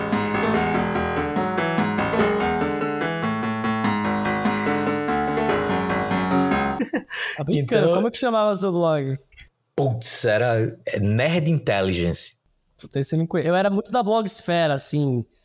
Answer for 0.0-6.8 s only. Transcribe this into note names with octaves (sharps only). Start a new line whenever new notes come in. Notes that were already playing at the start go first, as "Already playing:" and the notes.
Already playing: A1 G#3
G#2
A1
A3
E2 G#3
E1
E1
D3
G#2 F#3
E3
G#2
A1
A3
F#1 G#3
E2
D3
D3
E3
A2
A2
A2
G#2
G#1
G#1
G#2
D3
D3
D2
D3
A3
G#1 G#3
F#2
G#1
F#2
C#3 F#3
C#2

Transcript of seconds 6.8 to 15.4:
Tá então, como é que chamava seu blog? Putz, era é, Nerd Intelligence. Eu era muito da blogosfera, assim.